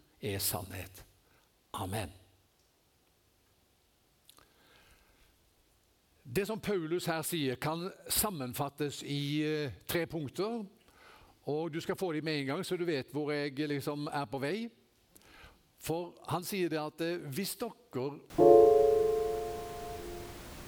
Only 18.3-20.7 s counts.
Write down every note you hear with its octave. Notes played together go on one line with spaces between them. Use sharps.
F4 G#4 A4 C#5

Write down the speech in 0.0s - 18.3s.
er sannhet. Amen. Det som Paulus her sier, kan sammenfattes i eh, tre punkter. Og du skal få dem med en gang, så du vet hvor jeg liksom er på vei. For han sier det at eh, hvis dere